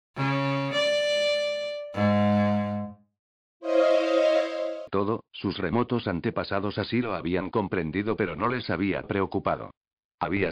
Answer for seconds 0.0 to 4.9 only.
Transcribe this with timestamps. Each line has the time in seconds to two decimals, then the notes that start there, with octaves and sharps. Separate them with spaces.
0.16 C#3
0.74 D5
1.94 G#2
3.60 E4 C5 C#5 D#5 F5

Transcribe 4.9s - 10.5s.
todo, sus remotos antepasados así lo habían comprendido, pero no les había preocupado. Había